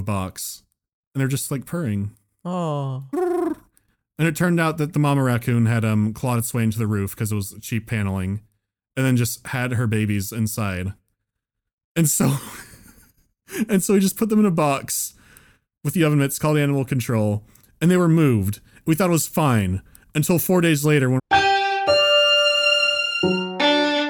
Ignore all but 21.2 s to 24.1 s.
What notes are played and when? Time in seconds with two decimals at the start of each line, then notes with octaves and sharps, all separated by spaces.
21.31 G4 G5 G6 D#7
21.87 D5 F6
23.23 F#3
23.59 D4